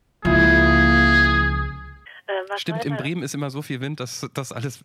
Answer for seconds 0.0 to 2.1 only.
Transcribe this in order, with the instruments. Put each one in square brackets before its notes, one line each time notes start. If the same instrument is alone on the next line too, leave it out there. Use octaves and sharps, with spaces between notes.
[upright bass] C#2 [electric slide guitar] F3 E4 [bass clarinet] A#3 [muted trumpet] G#4